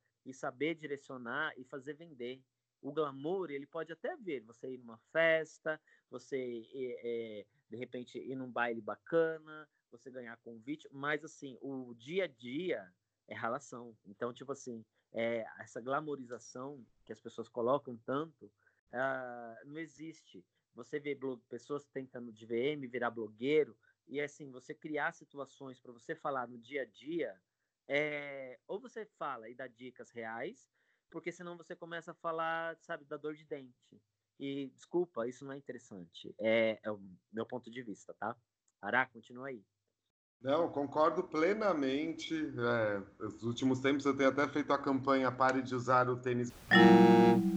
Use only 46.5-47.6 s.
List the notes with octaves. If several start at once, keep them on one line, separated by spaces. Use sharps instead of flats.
A#2 F#3 G3 E4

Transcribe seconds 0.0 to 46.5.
e saber direcionar e fazer vender. O glamour, ele pode até ver você ir numa festa, você é, de repente ir num baile bacana, você ganhar convite, mas assim, o dia a dia é relação. Então, tipo assim, é, essa glamorização que as pessoas colocam tanto, uh, não existe. Você vê blog, pessoas tentando de VM virar blogueiro, e assim, você criar situações para você falar no dia a dia, é, ou você fala e dá dicas reais, porque senão você começa a falar, sabe, da dor de dente. E, desculpa, isso não é interessante. É, é o meu ponto de vista, tá? Ará, continua aí. Não, concordo plenamente. É, nos últimos tempos eu tenho até feito a campanha Pare de usar o tênis